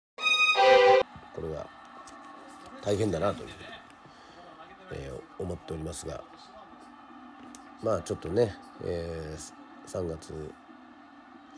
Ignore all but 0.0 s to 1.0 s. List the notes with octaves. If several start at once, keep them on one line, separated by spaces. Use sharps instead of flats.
D#6
G4 B4 C5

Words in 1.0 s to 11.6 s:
これは大変だなというふう、え、思っておりますが まあちょっとね、えー、3月